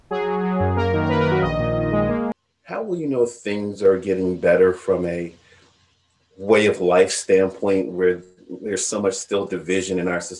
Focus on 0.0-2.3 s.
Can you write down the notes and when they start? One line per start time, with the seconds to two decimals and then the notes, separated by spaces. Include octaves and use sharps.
0.11 F#3 G#4
0.27 F#3
0.44 F#3
0.60 F#2
0.77 A#3 A#4
0.94 D#3
1.03 A#4
1.09 A#3 B4
1.21 A#4
1.26 D#3
1.32 F#4
1.42 A#1 D#5
1.59 A#2
1.75 A#2
1.92 G#3
2.09 A#3